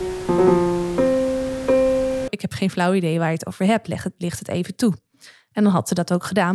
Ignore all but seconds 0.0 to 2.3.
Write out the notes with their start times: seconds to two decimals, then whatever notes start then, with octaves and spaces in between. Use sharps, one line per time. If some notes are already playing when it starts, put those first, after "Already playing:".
Already playing: F#3
0.29 F3
0.38 F#3
0.47 F3
0.98 C4
1.68 C4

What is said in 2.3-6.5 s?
ik heb geen flauw idee waar je het over hebt, leg het, licht het even toe. En dan had ze dat ook gedaan.